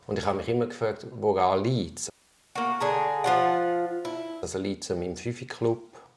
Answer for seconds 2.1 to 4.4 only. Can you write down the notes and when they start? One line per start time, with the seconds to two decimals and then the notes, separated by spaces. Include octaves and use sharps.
2.55 A#3 F#4
2.80 D3 G#4 A#5
3.24 F3 F4 F#5
4.05 E4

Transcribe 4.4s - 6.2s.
Also liegt es an meinem Fifi-Club?